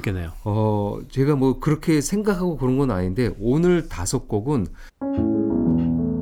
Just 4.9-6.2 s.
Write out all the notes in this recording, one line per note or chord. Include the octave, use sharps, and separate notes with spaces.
C#4
A2
G#3
B1
E2
B2
A3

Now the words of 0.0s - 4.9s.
있겠네요. 어, 제가 뭐 그렇게 생각하고 그런 건 아닌데 오늘 다섯 곡은